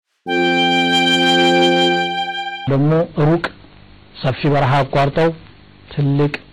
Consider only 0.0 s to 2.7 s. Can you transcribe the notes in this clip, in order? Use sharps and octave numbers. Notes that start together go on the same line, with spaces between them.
F2 G5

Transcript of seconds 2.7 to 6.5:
ደግሞ ሩቅ ሰፊ በረሃ አቋርጠው ትልቅ